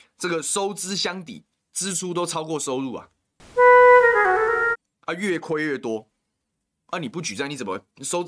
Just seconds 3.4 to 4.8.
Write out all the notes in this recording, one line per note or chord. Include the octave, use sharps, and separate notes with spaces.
B4
A#4
G#4
F#4
A4
A#4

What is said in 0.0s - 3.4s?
这个收支相抵，支出都超过收入啊，